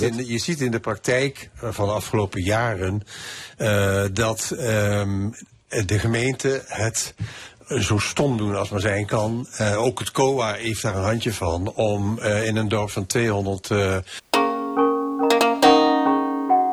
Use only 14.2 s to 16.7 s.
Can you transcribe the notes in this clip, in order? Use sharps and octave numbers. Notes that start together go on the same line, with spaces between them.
A#3 C#4 G#4 C#5 A#5 C#6
C#4 A#4 C#5 G#5 C#6
C#4 A#4 D#5 A#5
A#3
A#3
A#3 C#4 D#4 A#4 F#5 A#5 C#6
C#4 G#4 C#5 A#5 C#6
F#4 D#5 F#5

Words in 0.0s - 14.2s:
in, je ziet in de praktijk eh, van de afgelopen jaren eh, dat ehm, de gemeente het zo stom doen als maar zijn kan. Eh, ook het COA heeft daar een handje van om eh, in een dorp van 200 eh,